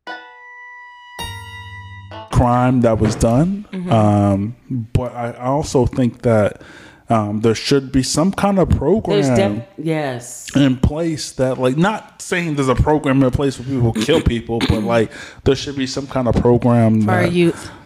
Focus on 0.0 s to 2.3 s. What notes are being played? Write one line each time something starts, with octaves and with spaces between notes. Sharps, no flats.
B4 F#5 A5 B5
E2 G2 A#4 A#5
E3 A3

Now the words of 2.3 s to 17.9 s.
crime that was done. Um, but I also think that um, there should be some kind of program def- yes. in place that like not saying there's a program in place where people kill people but like there should be some kind of program for that, youth.